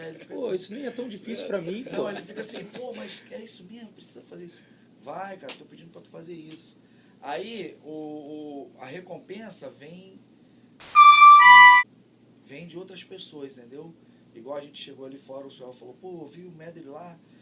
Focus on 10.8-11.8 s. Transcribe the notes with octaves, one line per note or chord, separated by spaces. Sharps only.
D6
B5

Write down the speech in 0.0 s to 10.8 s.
É, ele fica Pô, assim, isso nem é tão difícil pra mim, pô. não, ele fica assim, pô, mas é isso mesmo? Precisa fazer isso. Vai, cara, tô pedindo pra tu fazer isso. Aí o, o- a recompensa vem